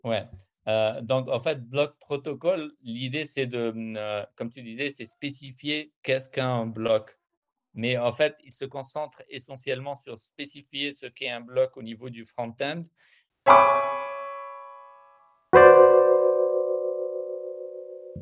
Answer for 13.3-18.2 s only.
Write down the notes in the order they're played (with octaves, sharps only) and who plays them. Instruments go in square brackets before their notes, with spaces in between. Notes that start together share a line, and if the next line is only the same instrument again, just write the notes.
[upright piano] C#5 E5 G#5 B5 C#6 D6
[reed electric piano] F#4 B4 C5 D5